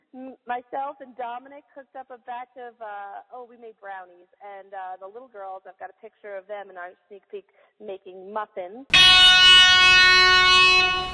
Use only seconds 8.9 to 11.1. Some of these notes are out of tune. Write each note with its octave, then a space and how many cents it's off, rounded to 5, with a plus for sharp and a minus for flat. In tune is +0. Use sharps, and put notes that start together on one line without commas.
F#4 -10